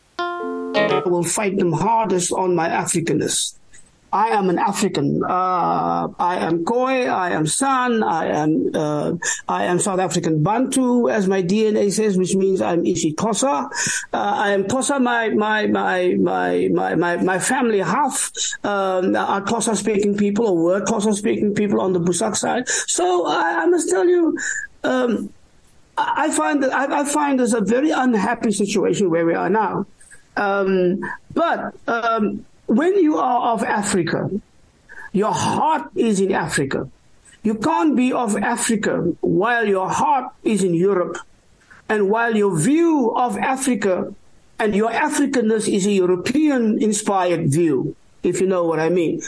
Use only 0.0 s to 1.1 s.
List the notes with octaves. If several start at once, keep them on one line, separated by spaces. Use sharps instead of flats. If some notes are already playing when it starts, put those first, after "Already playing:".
F4
C4 A4
E3 G#3 C#4 A4 D#5
D3 F#3 G#4 D5 D#6 E6